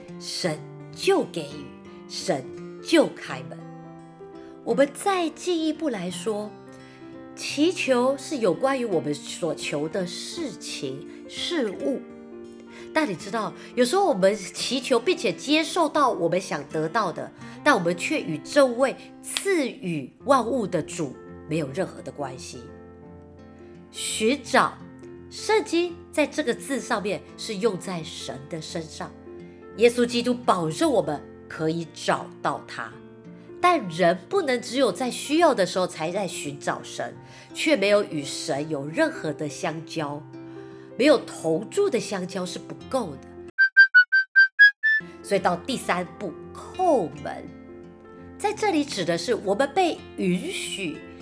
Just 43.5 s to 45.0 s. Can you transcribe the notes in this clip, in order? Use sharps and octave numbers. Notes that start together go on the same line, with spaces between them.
G6
G6
F#6
G6
G6
G#6
A6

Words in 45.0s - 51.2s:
所以到第三步叩门，在这里指的是我们被允许